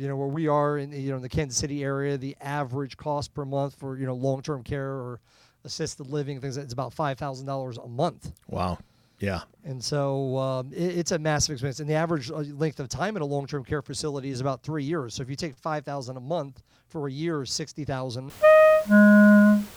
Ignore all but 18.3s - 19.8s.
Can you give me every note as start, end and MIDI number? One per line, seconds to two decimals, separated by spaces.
18.44 18.78 75
18.88 19.59 56